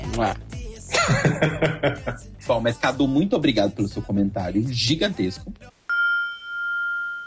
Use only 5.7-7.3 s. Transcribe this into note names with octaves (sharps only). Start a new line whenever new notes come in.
F6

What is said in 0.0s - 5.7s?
Mua. Bom, mas Cadu, muito obrigado pelo seu comentário gigantesco.